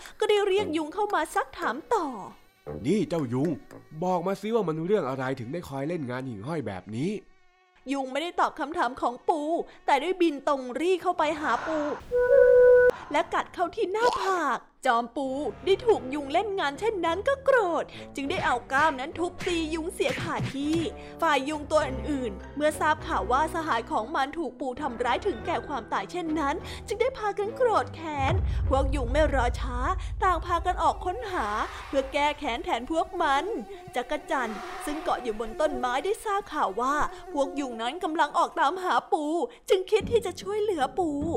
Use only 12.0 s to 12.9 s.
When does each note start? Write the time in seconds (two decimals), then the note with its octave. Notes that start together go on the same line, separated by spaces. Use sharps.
12.12 B4
12.30 C#5
12.38 B4